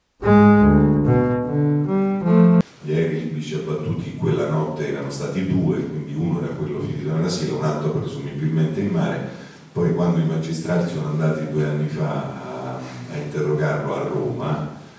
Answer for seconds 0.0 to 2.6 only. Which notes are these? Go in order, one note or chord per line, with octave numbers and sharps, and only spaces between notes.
G#2 G#3
D2
B2
D3
G3
F3 A3